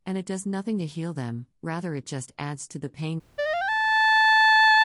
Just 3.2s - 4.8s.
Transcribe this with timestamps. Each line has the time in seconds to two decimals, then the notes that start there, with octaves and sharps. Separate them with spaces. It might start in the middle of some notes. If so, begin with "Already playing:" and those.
3.38 D5
3.46 D#5
3.54 F5
3.61 G5
3.68 A5